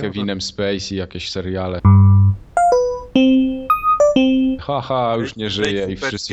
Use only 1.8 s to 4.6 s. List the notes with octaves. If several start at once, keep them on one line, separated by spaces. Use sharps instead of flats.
G2
F5
B4
C4
D#6
D5
C4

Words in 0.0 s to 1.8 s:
Z Kevinem no. Spacey, jakieś seriale.